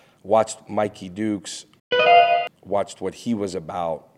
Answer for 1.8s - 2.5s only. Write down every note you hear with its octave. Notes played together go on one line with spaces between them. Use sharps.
B4
D#5
F5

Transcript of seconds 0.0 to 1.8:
Watched Mikey Dukes,